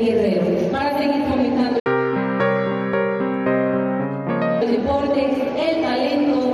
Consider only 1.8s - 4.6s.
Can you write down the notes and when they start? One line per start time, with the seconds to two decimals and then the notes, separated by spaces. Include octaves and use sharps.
1.86 C3 G4 A#4
2.13 G3 C4
2.40 C3 A#4 C#5
2.66 G3 C4
2.93 C3 A#4 C#5
3.20 G3 C4
3.46 C3 C5 D#5
3.73 G3 C4
4.00 C#3
4.27 F3 A#3 C#5
4.42 D#5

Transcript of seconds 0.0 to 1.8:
Guerrero, para seguir fomentando